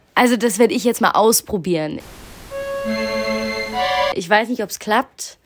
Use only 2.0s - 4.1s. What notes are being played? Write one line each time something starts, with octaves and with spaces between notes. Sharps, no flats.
C#5
A3 C7
C#5 D5 F#5 B5 C6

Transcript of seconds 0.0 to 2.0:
Also das werde ich jetzt mal ausprobieren.